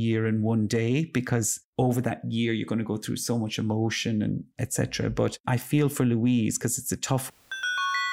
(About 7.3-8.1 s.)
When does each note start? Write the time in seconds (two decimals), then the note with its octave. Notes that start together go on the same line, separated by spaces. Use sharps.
7.51 G6
7.63 F#6
7.78 C#6
7.94 B6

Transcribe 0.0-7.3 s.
year and one day because over that year you're going to go through so much emotion and etc but i feel for louise because it's a tough